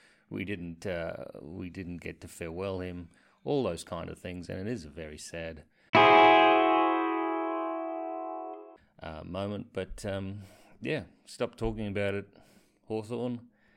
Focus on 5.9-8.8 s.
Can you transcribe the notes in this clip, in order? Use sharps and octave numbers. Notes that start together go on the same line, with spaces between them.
E4 F#4 G#4 C5